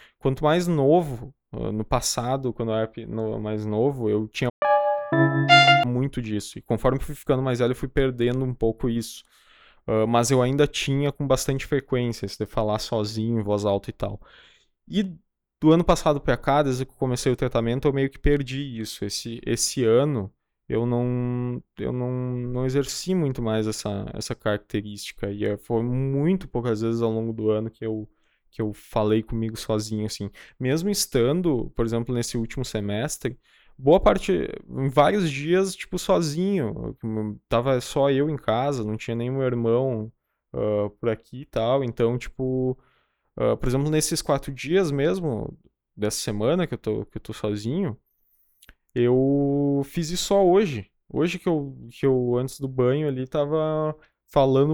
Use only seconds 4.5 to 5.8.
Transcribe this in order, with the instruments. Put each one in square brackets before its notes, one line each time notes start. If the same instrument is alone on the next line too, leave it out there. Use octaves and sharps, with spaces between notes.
[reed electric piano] D5 G#5
C#3 E4 A6
[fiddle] F5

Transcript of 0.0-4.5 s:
Quanto mais novo, no passado, quando eu era mais novo, eu tinha